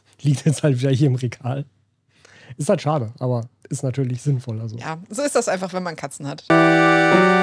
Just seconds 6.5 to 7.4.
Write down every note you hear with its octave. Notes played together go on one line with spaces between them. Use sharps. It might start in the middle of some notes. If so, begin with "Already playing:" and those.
Already playing: E3 E4 G4 D5 F#5
F#3 F#4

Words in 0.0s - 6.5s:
Liegt jetzt halt wieder hier im Regal. Ist halt schade, aber ist natürlich sinnvoll. Also. Ja, so ist das einfach, wenn man Katzen hat.